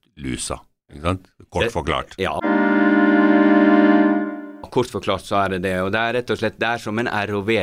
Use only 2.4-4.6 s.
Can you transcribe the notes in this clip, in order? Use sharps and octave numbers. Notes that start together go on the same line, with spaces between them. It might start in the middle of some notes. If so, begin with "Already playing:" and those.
G3 G#3 A#3 D4 D#4 F4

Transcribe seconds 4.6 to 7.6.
kort forklart så er det det. Og det er rett og slett det er som en ROV